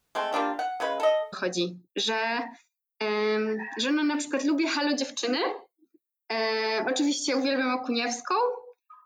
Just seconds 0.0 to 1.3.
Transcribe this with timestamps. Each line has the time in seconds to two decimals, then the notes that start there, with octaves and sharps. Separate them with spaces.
0.15 G#3 A3 C4
0.32 G3 A#3 D4 F4
0.59 F#5
0.80 C#3 G#3 B4
1.00 A4 D#5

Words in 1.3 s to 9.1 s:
chodzi, że, że no na przykład lubię Halo Dziewczyny, e, oczywiście uwielbiam Okuniewską,